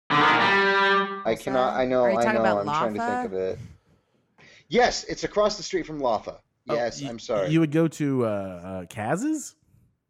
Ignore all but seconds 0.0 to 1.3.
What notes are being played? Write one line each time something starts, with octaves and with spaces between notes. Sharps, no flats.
D3
D#3
A#2
G3